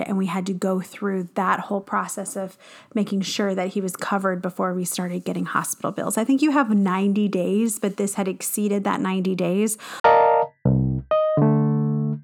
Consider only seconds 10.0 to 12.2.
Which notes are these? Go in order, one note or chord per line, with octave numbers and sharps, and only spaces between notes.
A#4 D5 D#5 F5 A5 A#5
C2
D#5
D3 A3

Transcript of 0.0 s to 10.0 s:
And we had to go through that whole process of making sure that he was covered before we started getting hospital bills. I think you have 90 days, but this had exceeded that 90 days.